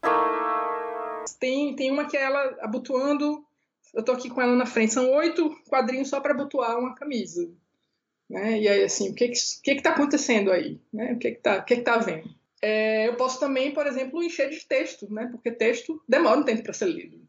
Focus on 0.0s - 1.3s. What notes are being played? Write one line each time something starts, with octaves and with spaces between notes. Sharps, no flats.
A3 A#3 D#4 E4